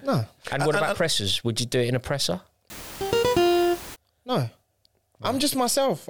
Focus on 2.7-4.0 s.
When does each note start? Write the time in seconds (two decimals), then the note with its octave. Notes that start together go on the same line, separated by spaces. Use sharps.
3.01 G4
3.13 A#4
3.25 B4
3.37 F4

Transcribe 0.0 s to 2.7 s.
No. And what And- about and- pressers? Would you do it in a presser?